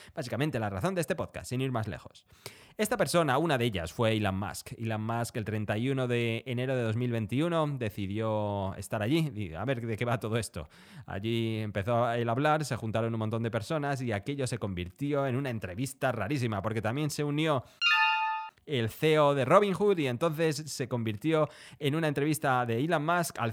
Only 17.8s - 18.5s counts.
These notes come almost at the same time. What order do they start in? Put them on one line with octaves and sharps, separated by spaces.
F6 D#6 A5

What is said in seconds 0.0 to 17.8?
Básicamente la razón de este podcast, sin ir más lejos. Esta persona, una de ellas, fue Elon Musk. Elon Musk el 31 de enero de 2021 decidió estar allí, a ver de qué va todo esto. Allí empezó a hablar, se juntaron un montón de personas y aquello se convirtió en una entrevista rarísima, porque también se unió